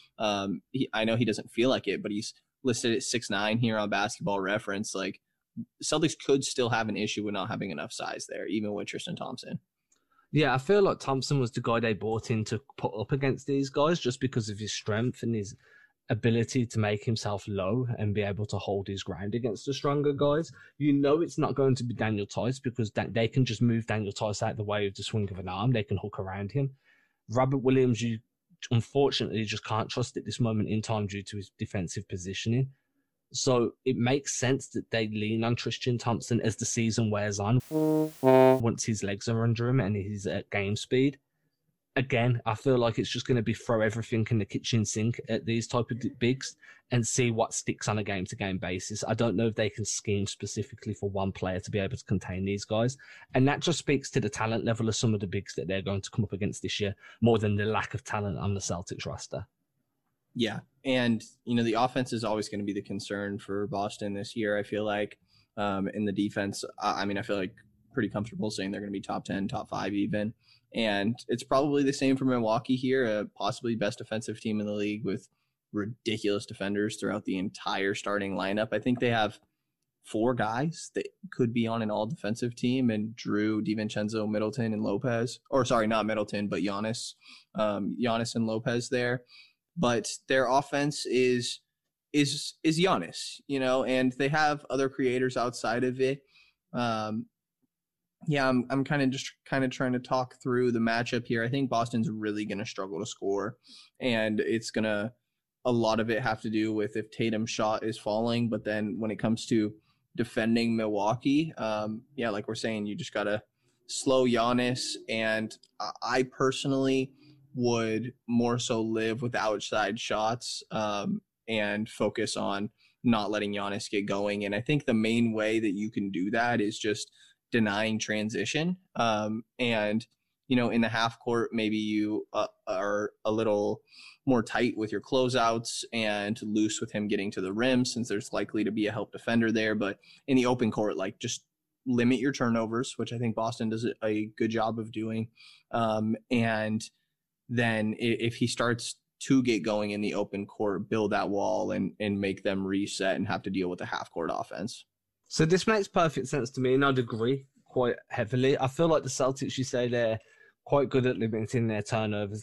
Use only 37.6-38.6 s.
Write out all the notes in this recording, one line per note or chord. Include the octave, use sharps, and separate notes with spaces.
D#3
C3